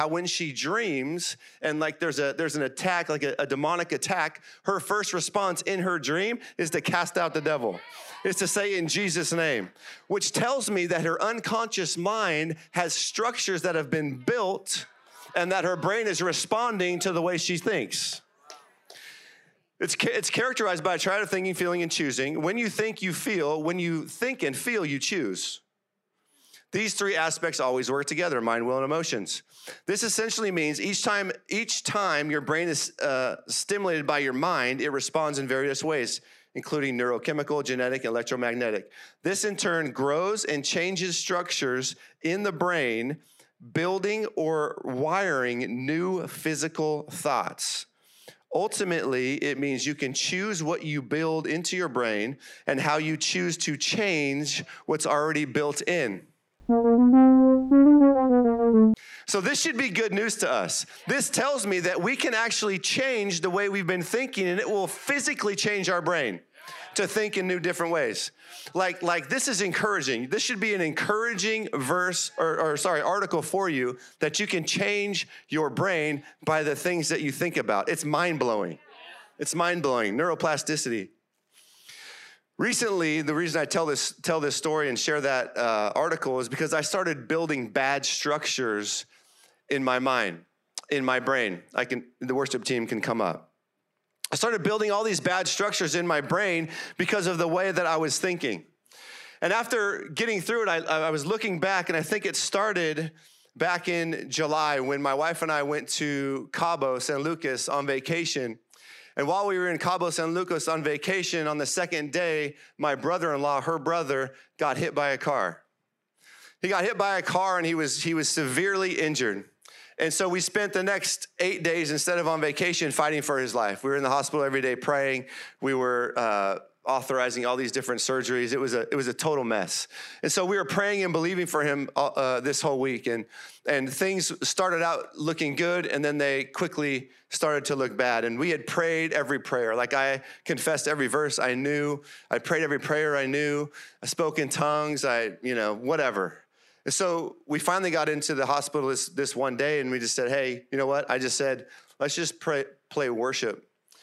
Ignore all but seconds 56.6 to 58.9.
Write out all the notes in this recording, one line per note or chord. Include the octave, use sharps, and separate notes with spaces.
A#3
A#3
B3
C4
C#4
D4
C#4
C4
B3
A#3
A#3
A3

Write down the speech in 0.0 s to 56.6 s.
how when she dreams and like there's, a, there's an attack, like a, a demonic attack, her first response in her dream is to cast out the devil is to say in Jesus' name, which tells me that her unconscious mind has structures that have been built and that her brain is responding to the way she thinks. It's, it's characterized by a triad of thinking, feeling, and choosing. When you think, you feel. When you think and feel, you choose. These three aspects always work together mind, will, and emotions. This essentially means each time, each time your brain is uh, stimulated by your mind, it responds in various ways, including neurochemical, genetic, electromagnetic. This in turn grows and changes structures in the brain, building or wiring new physical thoughts. Ultimately, it means you can choose what you build into your brain and how you choose to change what's already built in.